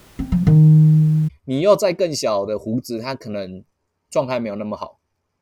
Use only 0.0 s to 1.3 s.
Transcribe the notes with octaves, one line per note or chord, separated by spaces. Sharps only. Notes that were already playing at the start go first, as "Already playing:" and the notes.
C4
F3
D#3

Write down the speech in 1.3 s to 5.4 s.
你又再更小的胡子，它可能状态没有那么好。